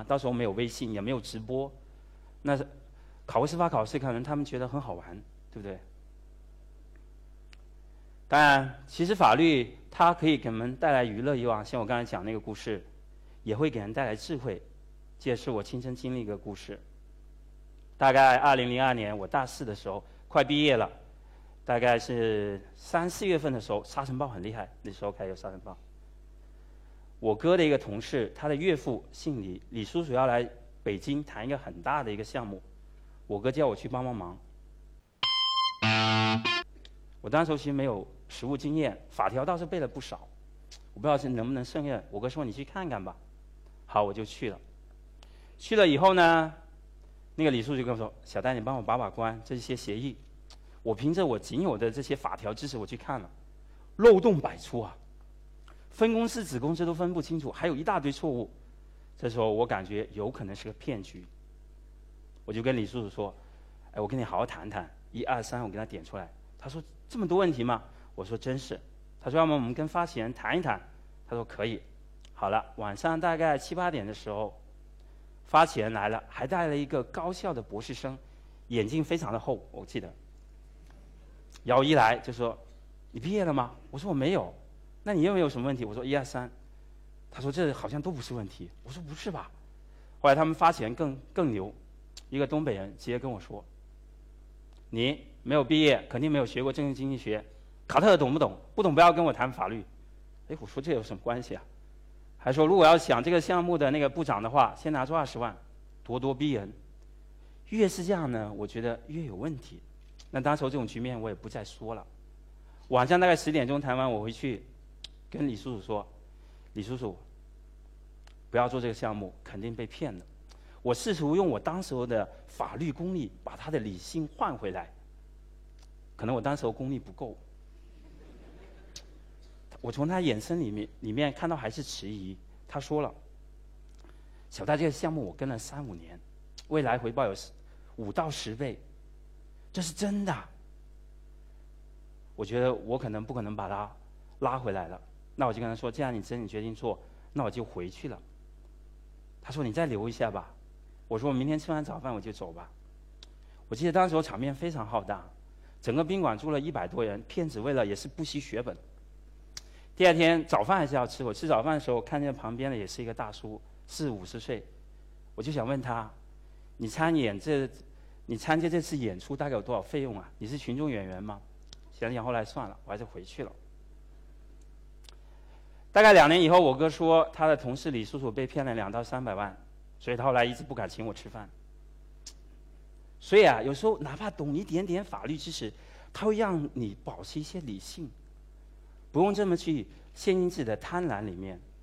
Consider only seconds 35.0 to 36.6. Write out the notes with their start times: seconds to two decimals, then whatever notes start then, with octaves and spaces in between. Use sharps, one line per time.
35.24 C6
35.83 A2
36.45 F4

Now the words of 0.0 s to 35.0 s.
到时候没有微信，也没有直播，那考个司法考试，可能他们觉得很好玩，对不对？当然，其实法律它可以给我们带来娱乐以往，像我刚才讲那个故事，也会给人带来智慧。这也是我亲身经历一个故事。大概二零零二年，我大四的时候，快毕业了，大概是三四月份的时候，沙尘暴很厉害，那时候开始有沙尘暴。我哥的一个同事，他的岳父姓李，李叔叔要来北京谈一个很大的一个项目，我哥叫我去帮帮忙。